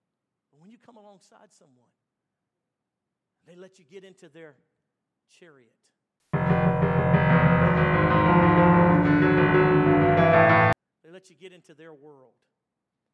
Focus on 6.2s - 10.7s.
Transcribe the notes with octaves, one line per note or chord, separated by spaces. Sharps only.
F1
F1
F1
F1
F1
F1
E2
E2
G#1
G#1
G#2
G#2
F3
G#2
F3
G#1
D3
D3
F#3
G#1
F#3
D3
G2
G2
E3
A2
A2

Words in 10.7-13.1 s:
they let you get into their world,